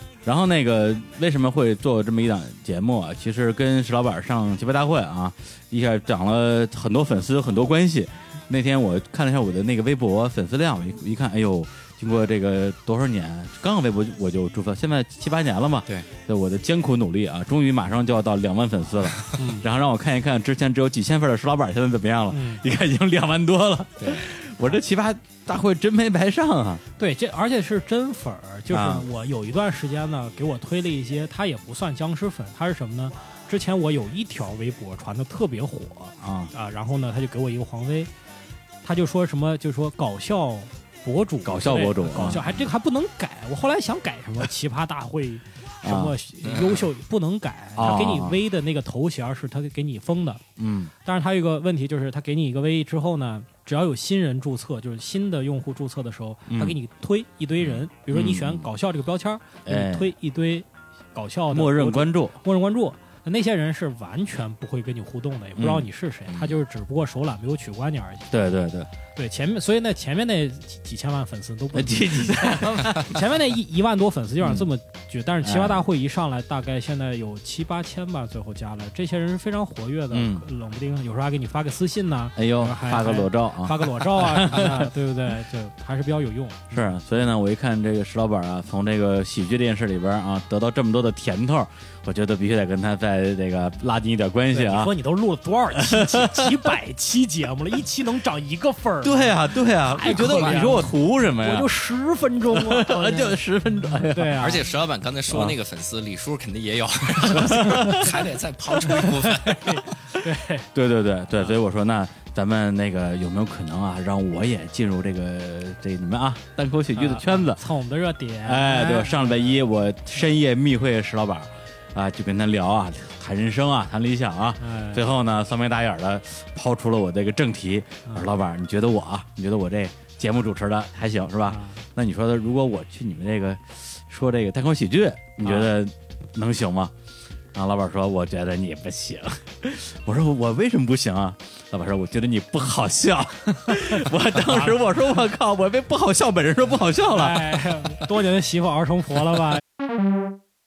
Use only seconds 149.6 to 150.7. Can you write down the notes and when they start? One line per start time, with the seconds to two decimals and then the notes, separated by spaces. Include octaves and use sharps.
149.79 C#4
149.89 A#3
149.98 G3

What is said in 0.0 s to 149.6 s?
然后那个为什么会做这么一档节目啊？其实跟石老板上奇葩大会啊，一下涨了很多粉丝，很多关系。那天我看了一下我的那个微博粉丝量，一一看，哎呦，经过这个多少年，刚刚微博我就注册，现在七八年了嘛。对，对我的艰苦努力啊，终于马上就要到两万粉丝了。嗯然后让我看一看之前只有几千份的石老板现在怎么样了，嗯一看 已经两万多了。对，我这奇葩大会真没白上啊！对，这而且是真粉儿，就是啊我有一段时间呢，给我推了一些，他也不算僵尸粉，他是什么呢？之前我有一条微博传的特别火啊，啊，然后呢，他就给我一个黄威，他就说什么，就说搞笑博主搞笑博主啊搞笑还这个还不能改，我后来想改什么奇葩大会。什么 优秀不能改，啊他给你 V 的那个头衔是他给你封的，嗯但是他有一个问题，就是他给你一个 V 之后呢，只要有新人注册，就是新的用户注册的时候，嗯他给你推一堆人，比如说你选搞笑这个标签儿，给哎你推一堆 搞笑的默认关注。默认关注。那些人是完全不会跟你互动的，也不知道你是谁，他就是只不过手懒没有取关你而已。对对对，对，前面所以那前面那几几千万粉丝都不呃，几千万 前面那一一万多粉丝就让这么举，但是奇哎葩大会一上来，大概现在有七八千吧，最后加了，这些人是非常活跃的，嗯冷不丁有时候还给你发个私信呢、哎呦，发个裸照啊！发个裸照啊对不对？就还是比较有用。是啊，所以呢，我一看这个石老板啊，从这个喜剧这件事里边啊，得到这么多的甜头，我觉得必须得跟他再这个拉近一点关系啊你说。你都录了多少期几几百期节目了，一期能涨一个分儿？对啊，对啊，我觉得你说我图什么呀？我就十分钟啊， 就十分钟，对啊，而且石老板刚才说那个粉丝，李叔肯定也有，还得再刨出一部分。对对对对，所以我说那咱们那个有没有可能啊，让我也进入这个这你们啊单口喜剧的圈子？蹭我们的热点，哎，对？上礼拜一我深夜密会石老板啊，就跟他聊啊，谈人生啊，谈理想啊。哎，最后呢，三眉大眼的抛出了我这个正题，我说老板，你觉得我啊，你觉得我这节目主持的还行是吧？啊那你说的，如果我去你们这个说这个单口喜剧，你觉得能行吗？然后老板说：“我觉得你不行。”我说：“我为什么不行啊？”老板说：“我觉得你不好笑。”我当时我说：“我靠，我被不好笑本人说不好笑了。哎，多年的媳妇熬成婆了吧？